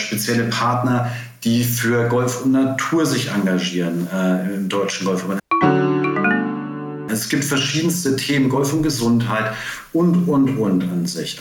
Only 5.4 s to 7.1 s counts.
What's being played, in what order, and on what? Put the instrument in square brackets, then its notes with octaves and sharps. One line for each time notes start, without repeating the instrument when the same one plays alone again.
[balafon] E4
[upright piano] D3 F#3 C#4 F#4 [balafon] D4
[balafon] E4
G3
A3
B3